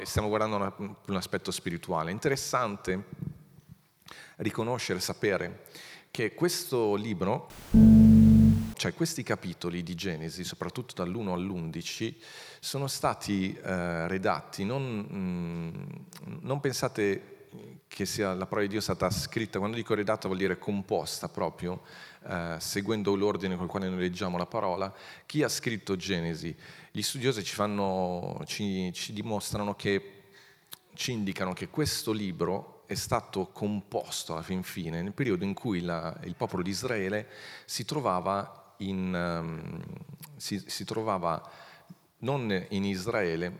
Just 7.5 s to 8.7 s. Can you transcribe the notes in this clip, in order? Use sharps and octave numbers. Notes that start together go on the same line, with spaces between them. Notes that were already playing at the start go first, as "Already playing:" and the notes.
G1 E3 A3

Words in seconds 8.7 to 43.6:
cioè questi capitoli di Genesi, soprattutto dall'1 all'11, sono stati eh, redatti, non, mh, mm, non, pensate che sia, la parola di Dio sia stata scritta, quando dico redatta vuol dire composta proprio, eh, seguendo l'ordine col quale noi leggiamo la parola, chi ha scritto Genesi? Gli studiosi ci, fanno, ci, ci dimostrano che ci indicano che questo libro è stato composto alla fin fine nel periodo in cui la, il popolo di Israele si trovava, in, um, si, si trovava, non in Israele,